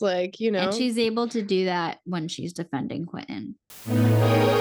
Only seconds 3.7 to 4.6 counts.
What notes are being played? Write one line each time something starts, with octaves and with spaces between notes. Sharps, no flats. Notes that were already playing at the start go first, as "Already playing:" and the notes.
A2 B3 D#4
G#4 A#4 C#5 G5 D#6